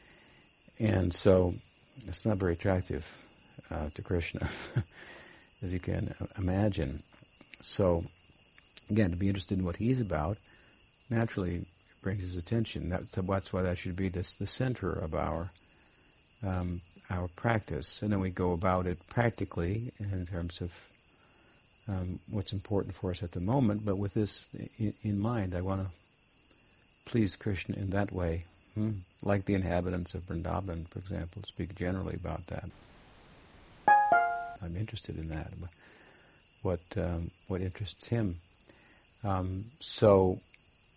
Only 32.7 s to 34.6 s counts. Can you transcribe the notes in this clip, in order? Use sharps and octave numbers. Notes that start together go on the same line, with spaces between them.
G#5
F5